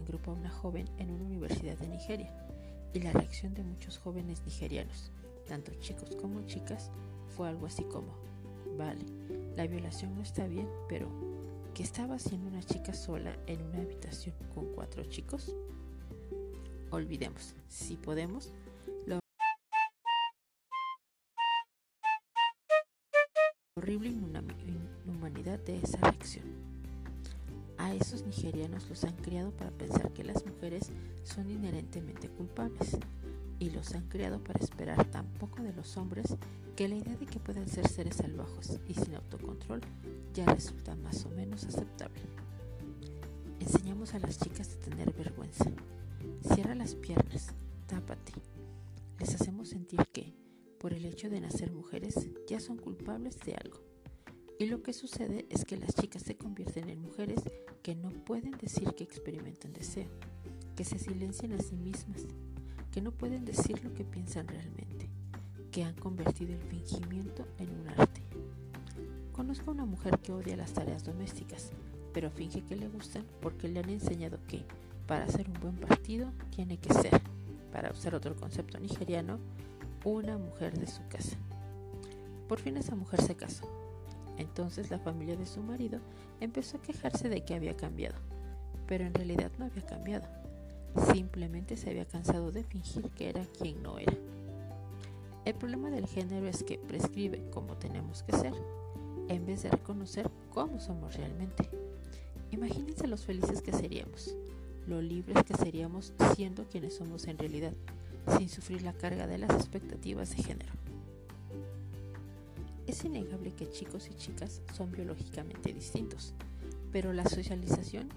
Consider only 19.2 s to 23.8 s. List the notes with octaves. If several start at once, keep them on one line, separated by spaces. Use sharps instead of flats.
A5
A5
A#5
C6
A#5
A5
A#5
D#5
D5
D#5